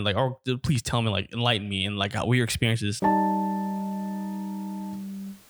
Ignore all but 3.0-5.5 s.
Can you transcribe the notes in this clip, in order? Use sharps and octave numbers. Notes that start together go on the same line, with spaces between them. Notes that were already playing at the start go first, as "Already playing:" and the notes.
G3 D#4 A5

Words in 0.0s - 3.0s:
And like, oh, please tell me, like enlighten me, and like how we experience this